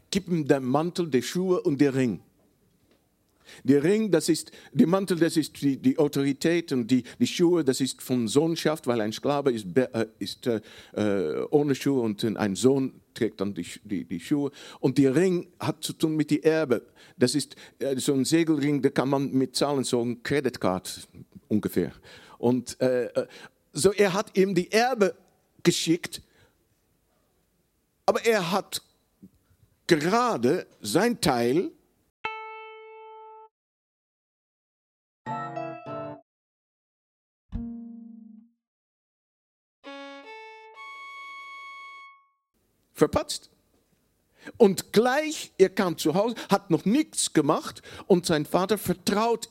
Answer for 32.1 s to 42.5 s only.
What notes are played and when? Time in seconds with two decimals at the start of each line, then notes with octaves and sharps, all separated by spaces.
32.25 A4
35.26 C#3 E3 A#3 D5 F5 A5 E6 A#6
35.56 E4 E5 F5
35.86 G2 A#2 D3 E6
37.52 G#3 A#3
39.84 C#4
40.25 A4
40.76 C#6